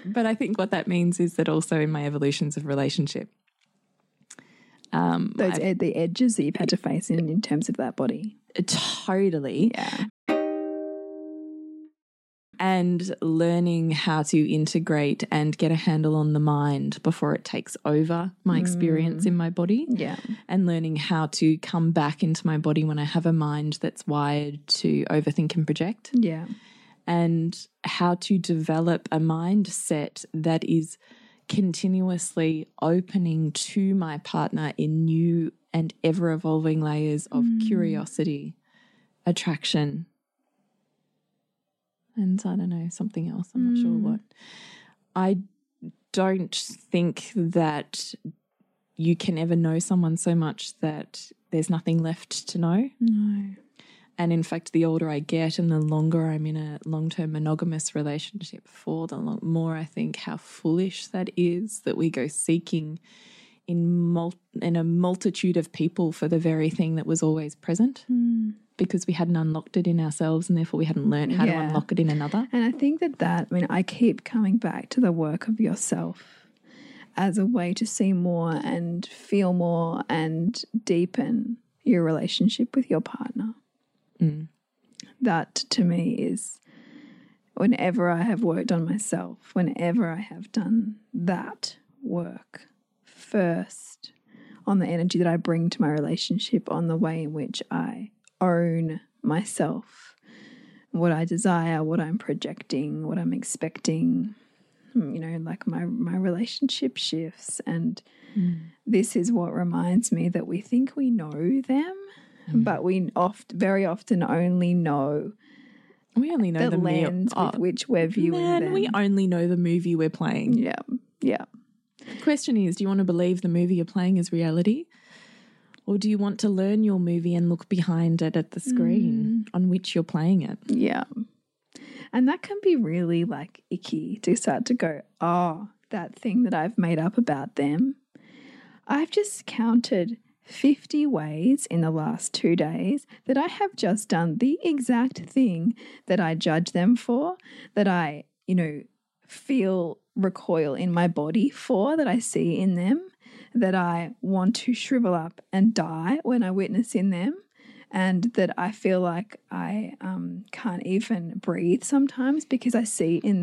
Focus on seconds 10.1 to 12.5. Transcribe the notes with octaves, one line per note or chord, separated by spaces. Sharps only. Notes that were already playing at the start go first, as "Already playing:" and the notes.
D#4 G4 C#5 D#5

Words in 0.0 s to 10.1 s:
But I think what that means is that also in my evolutions of relationship, um, Those ed the edges that you've had to face in in terms of that body. Totally, Yeah.